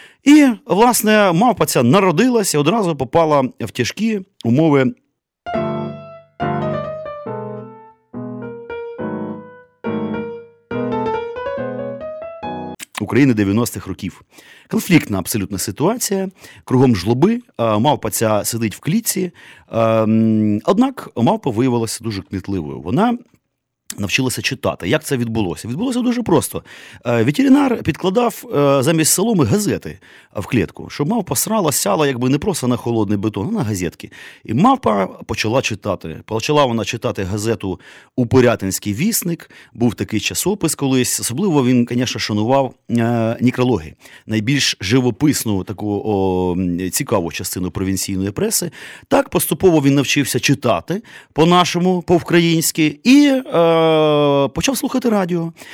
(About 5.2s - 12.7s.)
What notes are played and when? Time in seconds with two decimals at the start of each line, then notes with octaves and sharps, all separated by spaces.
5.46 F5
5.54 G2 D3 F3 A3 E5
6.40 G2 D3 F3 A3 F5
6.62 D#5
6.73 D5
6.84 D#5
7.05 D5
7.26 B2 G#3 B3 A4
8.13 B2 G#3 B3
8.42 A#4
8.70 A#4
8.98 G#2 D#3 F#3 A3 B4
9.84 G#2 D#3 F#3 A3 A#4
10.14 A#4
10.71 B2 G#3 B3 A#4
10.92 A4
11.06 A4
11.14 A#4
11.36 B4
11.46 C#5
11.57 B2 G#3 B3 C5
11.79 C#5
12.01 D#5
12.22 E5
12.43 F#2 D#3 F#3 B3 G#5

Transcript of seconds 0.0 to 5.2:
І, власне, мавпа ця народилася, одразу попала в тяжкі умови